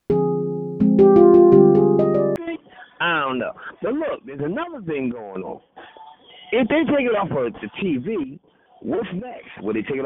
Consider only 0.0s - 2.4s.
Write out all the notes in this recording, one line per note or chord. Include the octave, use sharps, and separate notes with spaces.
D3 F3 C4 G#4
F3 G#3 C4
G4
F4
F4
D3 G3 C4 G4
G#4
D#5
D5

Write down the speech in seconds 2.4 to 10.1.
think? I don't know. But look, there's another thing going on. If they take it off of the TV, what's next? Will they take it